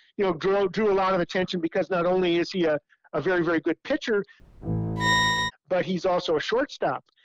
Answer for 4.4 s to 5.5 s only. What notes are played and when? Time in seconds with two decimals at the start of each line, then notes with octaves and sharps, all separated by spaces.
4.62 A1
4.99 B5 A#6